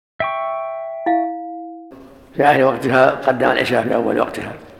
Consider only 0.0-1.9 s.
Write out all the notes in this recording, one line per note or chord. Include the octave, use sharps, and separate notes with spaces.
E5 G5 C#6
E4 F5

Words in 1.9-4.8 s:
في آخر وقتها قدم العشاء في أول وقتها.